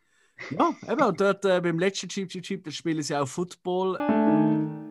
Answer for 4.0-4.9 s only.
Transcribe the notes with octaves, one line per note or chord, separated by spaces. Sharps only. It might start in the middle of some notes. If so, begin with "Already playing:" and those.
Already playing: D4 G#5
A3
D#3